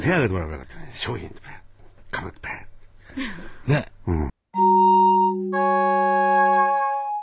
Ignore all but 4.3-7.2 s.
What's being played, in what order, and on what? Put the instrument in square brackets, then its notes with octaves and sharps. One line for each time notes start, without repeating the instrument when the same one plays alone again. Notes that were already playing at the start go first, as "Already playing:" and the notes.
[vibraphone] G3 F#4 [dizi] A#5
[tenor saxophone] C#5 [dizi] G#5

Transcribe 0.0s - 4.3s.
手挙げてもらえばよかったね。商品、株、ペね。